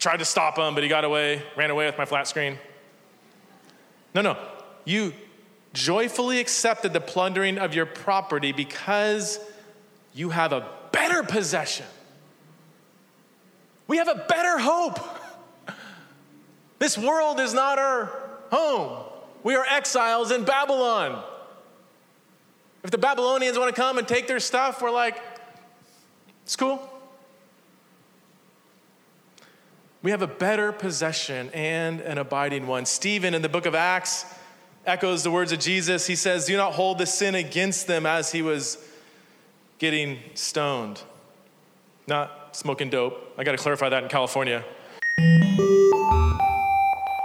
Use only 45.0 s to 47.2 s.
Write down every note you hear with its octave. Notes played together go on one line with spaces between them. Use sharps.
A#6
E3
G3
G4
A5
D#2
G5
G5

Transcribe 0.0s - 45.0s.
tried to stop him, but he got away, ran away with my flat screen. No, no. You joyfully accepted the plundering of your property because you have a better possession. We have a better hope. This world is not our home. We are exiles in Babylon. If the Babylonians want to come and take their stuff, we're like, it's cool. We have a better possession and an abiding one. Stephen in the book of Acts echoes the words of Jesus. He says, Do not hold the sin against them as he was getting stoned. Not smoking dope. I got to clarify that in California.